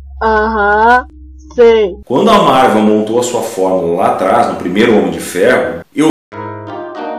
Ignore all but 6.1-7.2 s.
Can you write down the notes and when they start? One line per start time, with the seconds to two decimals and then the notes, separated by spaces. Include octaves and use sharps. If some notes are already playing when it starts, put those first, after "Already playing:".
6.32 G#2 E4 A#4
6.67 D#4 F4 G4
6.95 A#3 D4 D#4 F#4 D#5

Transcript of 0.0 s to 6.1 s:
Aham, sei. Quando a Marvel montou a sua fórmula lá atrás, no primeiro Homem de Ferro, eu